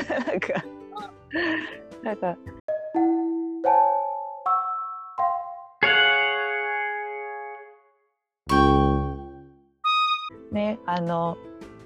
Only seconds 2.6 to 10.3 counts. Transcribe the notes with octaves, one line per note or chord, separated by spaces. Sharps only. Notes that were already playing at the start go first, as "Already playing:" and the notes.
D#5
E4 F#5
C5 C#5 F#5 G#5 A5
F#5 C#6 E6
F5 G5 C6
G#4 C#5 F5 F#5
C#2 G5 C#6
D#6